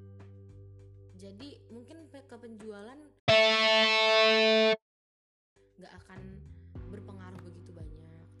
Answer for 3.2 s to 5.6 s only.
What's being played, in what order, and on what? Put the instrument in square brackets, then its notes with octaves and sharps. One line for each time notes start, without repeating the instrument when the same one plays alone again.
[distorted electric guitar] A4 E5